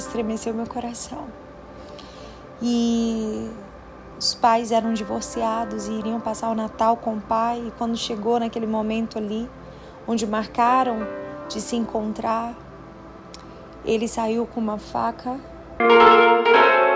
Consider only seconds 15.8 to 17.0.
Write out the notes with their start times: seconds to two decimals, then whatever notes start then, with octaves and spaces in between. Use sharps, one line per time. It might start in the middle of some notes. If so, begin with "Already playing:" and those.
Already playing: A#3 F4
15.89 A#4
16.00 A4
16.11 A#4
16.45 A#4
16.53 A3 C#4 F#4 A4 C5